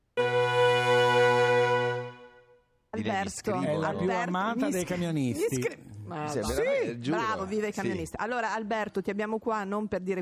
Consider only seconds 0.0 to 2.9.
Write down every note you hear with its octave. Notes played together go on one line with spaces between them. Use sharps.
B2 B4